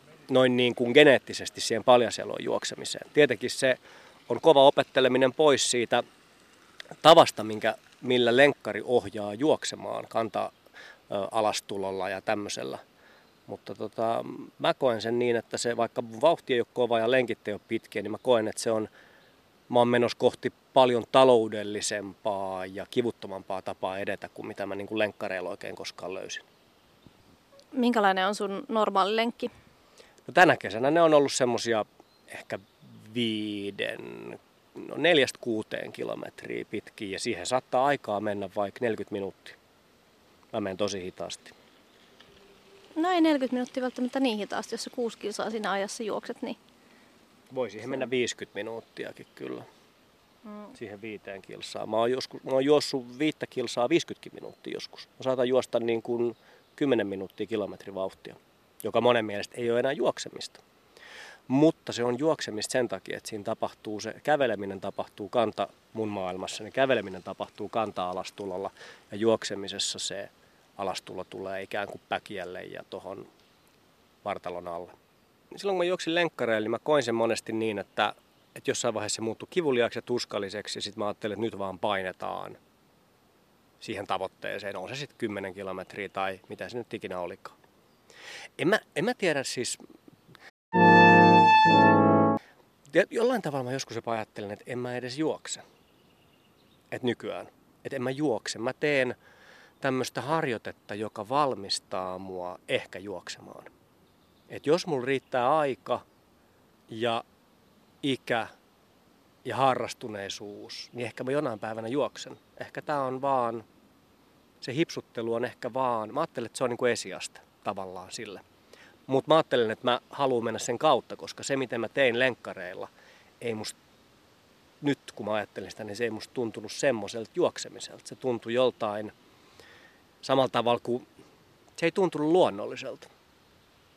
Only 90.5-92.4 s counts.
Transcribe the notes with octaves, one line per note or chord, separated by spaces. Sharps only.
G#2 F3 A#3 D#4 A5
G#2 E3 A3 C#4